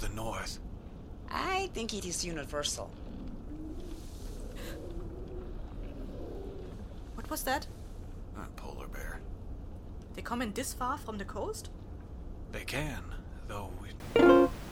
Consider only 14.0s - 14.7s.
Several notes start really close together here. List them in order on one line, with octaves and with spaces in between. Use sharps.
A#4 D4 F4 C#4 C5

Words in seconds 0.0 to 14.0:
the north. I think it is universal. What was that? A polar bear. They come in this far from the coast? They can, though it